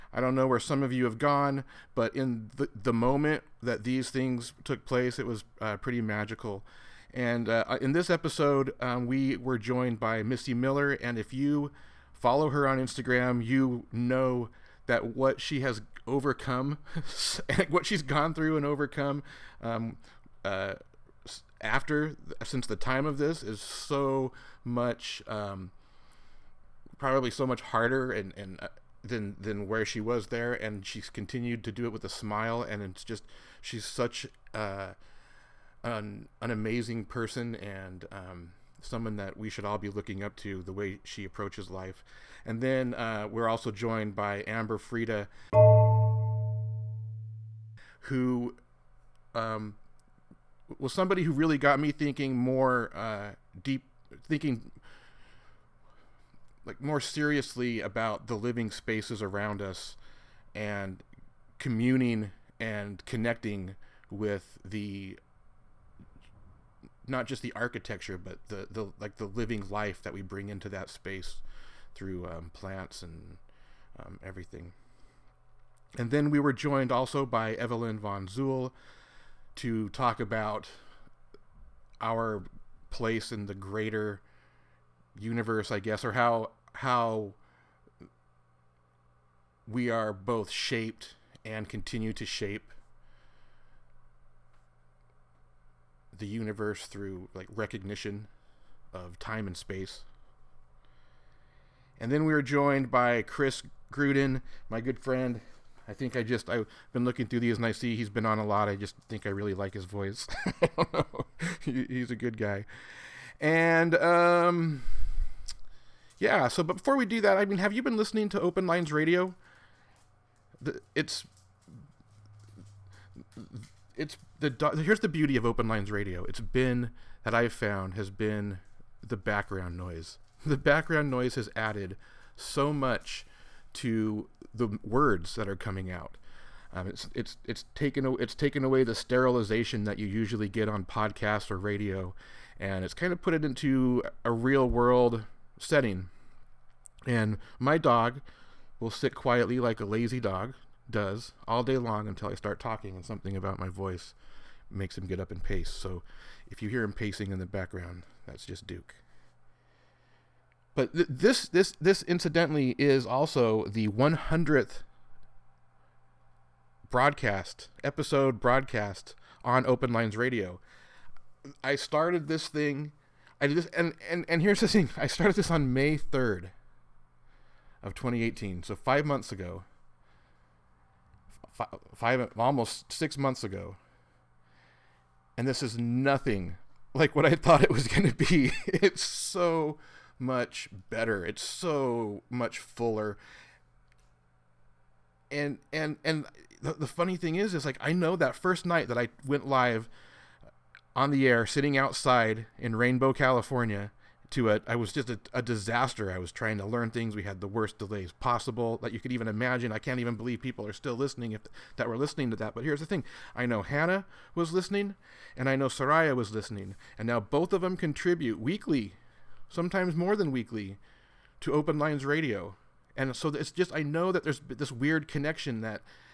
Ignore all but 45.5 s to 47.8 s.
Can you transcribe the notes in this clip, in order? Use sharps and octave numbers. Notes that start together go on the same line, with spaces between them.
A2 D#5 A5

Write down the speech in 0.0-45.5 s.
I don't know where some of you have gone, but in the the moment that these things took place, it was uh, pretty magical. And uh, in this episode, um, we were joined by Missy Miller, and if you follow her on Instagram, you know that what she has overcome, what she's gone through and overcome um, uh, after, since the time of this, is so much, um, probably so much harder and, and uh, than than where she was there, and she's continued to do it with a smile, and it's just she's such uh, an an amazing person, and um, someone that we should all be looking up to the way she approaches life. And then uh, we're also joined by Amber Freda,